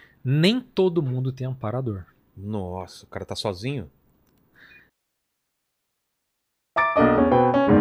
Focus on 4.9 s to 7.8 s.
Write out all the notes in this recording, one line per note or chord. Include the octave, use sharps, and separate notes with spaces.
E5 A#5 D6 A6 D7
B1 A#3 D4 D#5 D6
E2 C#4
B2 C4 B4 G5
C#4
F#1 E2 G#2 D#3 D5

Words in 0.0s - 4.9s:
nem todo mundo tem amparador. Nossa, o cara tá sozinho?